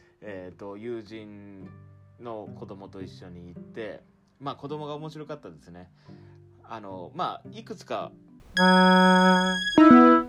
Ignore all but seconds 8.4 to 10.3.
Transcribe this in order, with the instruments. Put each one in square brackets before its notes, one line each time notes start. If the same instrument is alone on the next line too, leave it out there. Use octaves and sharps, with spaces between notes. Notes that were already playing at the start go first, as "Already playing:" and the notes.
[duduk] F#3 [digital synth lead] G#6
[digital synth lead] D#4 [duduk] E4
[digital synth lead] B3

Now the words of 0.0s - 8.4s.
えーと、友人の子供と一緒に行ってまあ子供が面白かったですね。あのまあいくつか